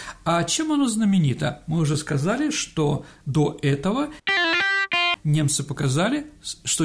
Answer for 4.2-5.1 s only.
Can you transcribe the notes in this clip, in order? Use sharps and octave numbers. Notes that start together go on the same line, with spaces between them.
G4
F4
E4
F4
G4
F4